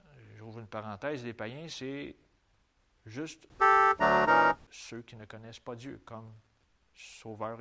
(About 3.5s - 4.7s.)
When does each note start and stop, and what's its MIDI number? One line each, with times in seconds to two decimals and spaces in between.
3.61 3.91 67
3.61 3.91 69
4.00 4.25 38
4.00 4.25 54
4.00 4.25 57
4.00 4.25 62
4.00 4.25 82
4.27 4.51 46
4.27 4.51 52
4.27 4.51 61
4.27 4.51 63
4.27 4.51 70
4.27 4.51 82